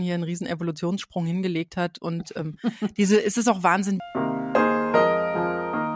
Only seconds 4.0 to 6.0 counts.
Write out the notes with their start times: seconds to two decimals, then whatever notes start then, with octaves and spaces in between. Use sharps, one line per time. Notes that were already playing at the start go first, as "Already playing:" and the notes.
Already playing: F5
4.15 C3 D#3 A#3
4.55 D#2 D#3 A#3 D#4 G#4 C5
4.94 F2 F3 G#3 A#4 D#5
5.34 F2 F3 G#3
5.73 D#3 A#3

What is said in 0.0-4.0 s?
hier einen riesen Evolutionssprung hingelegt hat. Und ähm, diese, es ist auch Wahnsinn,